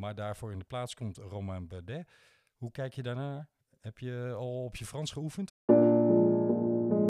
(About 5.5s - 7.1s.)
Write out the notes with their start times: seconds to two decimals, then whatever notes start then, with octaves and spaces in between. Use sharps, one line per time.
5.69 A#2 D4
6.08 F3 G#3
6.49 A#2
6.89 F3 G#3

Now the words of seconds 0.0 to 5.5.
Maar daarvoor in de plaats komt Romain Bardet. Hoe kijk je daarnaar? Heb je al op je Frans geoefend?